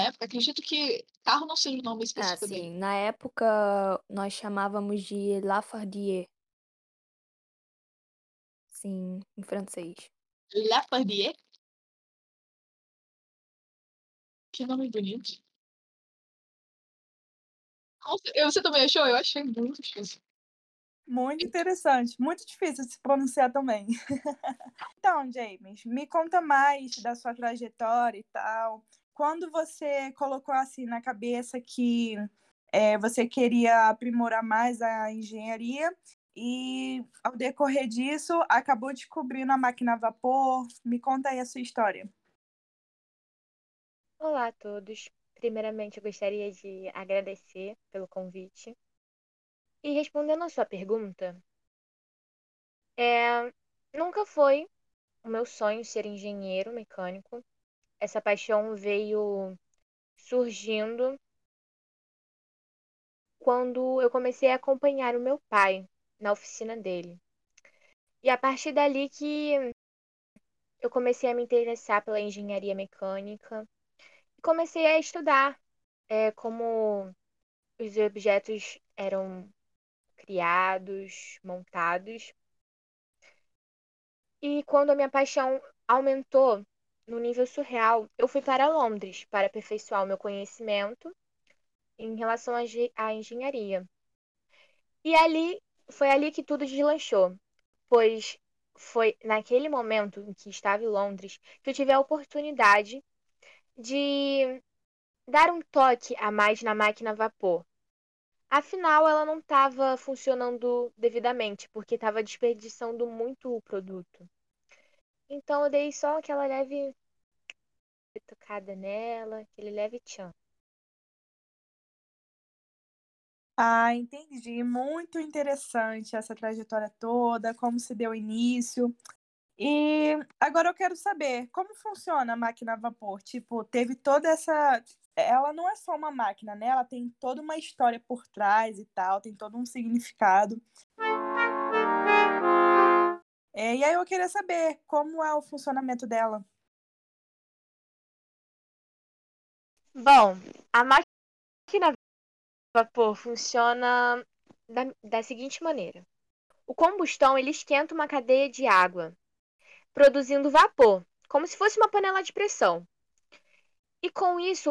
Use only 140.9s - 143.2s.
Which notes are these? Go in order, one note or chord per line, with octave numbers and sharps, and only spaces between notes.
A3 C#4 F4 A4
A#4
G3 A#3 D#4 G4 A4
G#4
G#3 C4 F4
G4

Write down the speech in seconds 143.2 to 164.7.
É, e aí eu queria saber como é o funcionamento dela. Bom, a máquina a vapor funciona da, da seguinte maneira. O combustão ele esquenta uma cadeia de água, produzindo vapor, como se fosse uma panela de pressão. E com isso